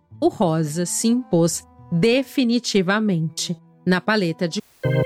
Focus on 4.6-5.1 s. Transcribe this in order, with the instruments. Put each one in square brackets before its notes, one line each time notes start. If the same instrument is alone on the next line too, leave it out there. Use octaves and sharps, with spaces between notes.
[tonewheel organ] C3 D#3 C5